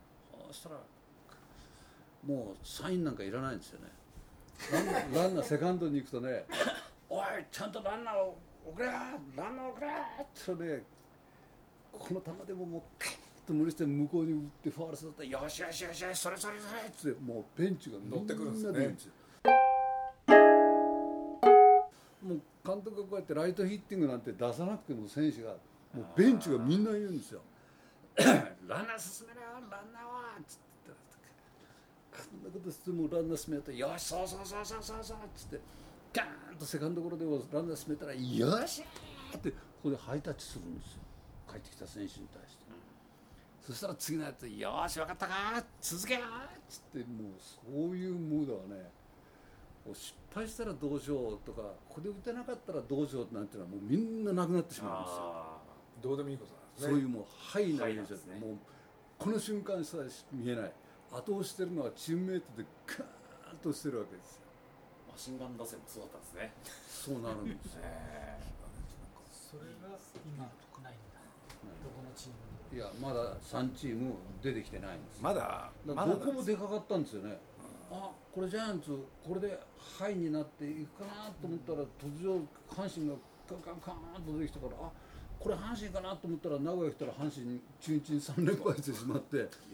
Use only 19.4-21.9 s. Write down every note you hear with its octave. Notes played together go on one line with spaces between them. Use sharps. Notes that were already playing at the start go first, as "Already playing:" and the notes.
C5 G5
D4 E4 G#4 D#5
G#4 F#5